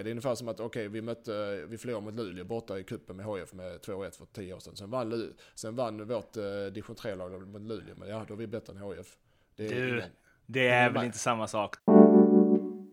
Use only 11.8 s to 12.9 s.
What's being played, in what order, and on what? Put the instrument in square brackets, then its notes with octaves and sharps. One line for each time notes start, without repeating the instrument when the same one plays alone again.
[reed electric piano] G3 A3 D4 F#4